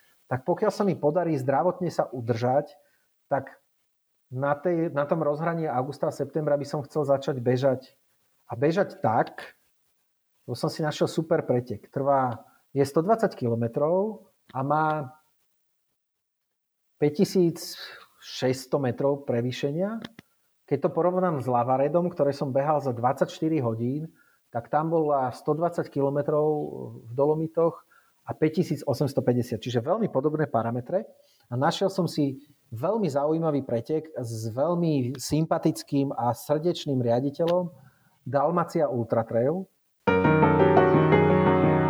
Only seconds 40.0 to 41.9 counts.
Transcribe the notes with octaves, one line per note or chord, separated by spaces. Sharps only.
F#2 A#4
D#3 A#4
F#2 A4
F#3 G4
F#2 F#4
D#3
F#2 G#4
F#3
F#2
D#3